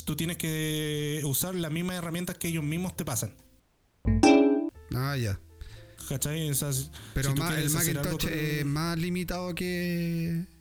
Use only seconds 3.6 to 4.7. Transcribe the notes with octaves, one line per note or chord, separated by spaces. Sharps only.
A1 G2 A3
C#4 D4 E4 G#4 G5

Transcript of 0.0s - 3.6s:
Tú tienes que usar las mismas herramientas que ellos mismos te pasan.